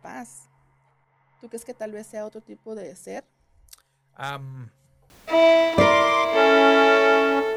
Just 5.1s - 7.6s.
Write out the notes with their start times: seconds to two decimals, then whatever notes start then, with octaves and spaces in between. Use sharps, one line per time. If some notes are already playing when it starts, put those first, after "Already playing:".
5.30 E4
5.78 E4 A#4 D5 C6 D6
6.34 C#4 A4